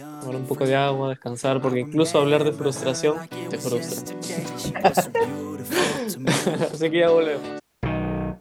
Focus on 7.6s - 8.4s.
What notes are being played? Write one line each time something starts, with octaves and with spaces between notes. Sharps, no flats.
B1 D#3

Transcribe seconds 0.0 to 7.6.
tomar un poco de agua, descansar, porque incluso hablar de frustración te frustra. Así que ya volvemos.